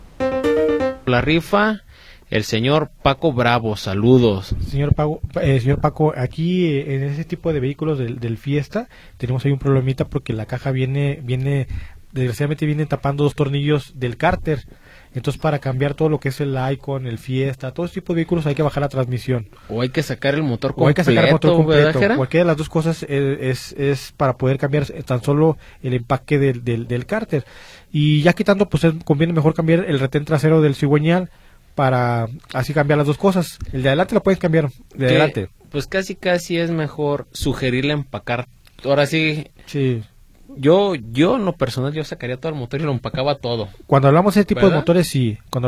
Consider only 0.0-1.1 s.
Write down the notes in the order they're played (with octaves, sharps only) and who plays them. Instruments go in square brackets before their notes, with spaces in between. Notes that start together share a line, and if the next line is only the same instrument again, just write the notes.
[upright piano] C4
C4
[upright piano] D4 [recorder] A#4
[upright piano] D#4
D4
C4